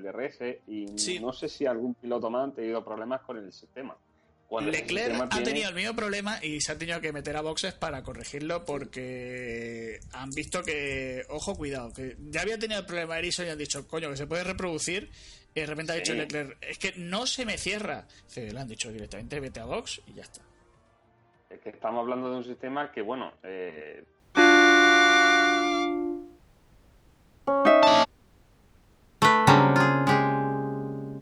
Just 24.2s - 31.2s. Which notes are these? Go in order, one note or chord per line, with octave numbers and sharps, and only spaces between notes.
D4 F4 F#4 F5 D6
C#4
D#4 E5
A#3 A5
A3 B4
C#3 F#3 G3 A#3 C4 D4
F4 G#4
G#3 G4 G#4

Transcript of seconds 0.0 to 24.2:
DRS y Sí. no sé si algún piloto más ha tenido problemas con el sistema. Cuando Leclerc ha tiene- tenido el mismo problema y se ha tenido que meter a boxes para corregirlo porque han visto que, ojo, cuidado, que ya había tenido el problema Ericsson y han dicho, coño, que se puede reproducir y de repente ha dicho Sí. Leclerc, es que no se me cierra. Dice, le han dicho directamente, vete a box y ya está. Es que estamos hablando de un sistema que, bueno, eh,